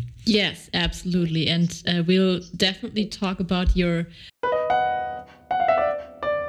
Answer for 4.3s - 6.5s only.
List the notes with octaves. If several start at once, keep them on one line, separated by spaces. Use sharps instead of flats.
B4
D#5
F#5
F#5
F5
E5
D5
D5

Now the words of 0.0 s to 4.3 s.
Yes, absolutely, and uh, we'll definitely talk about your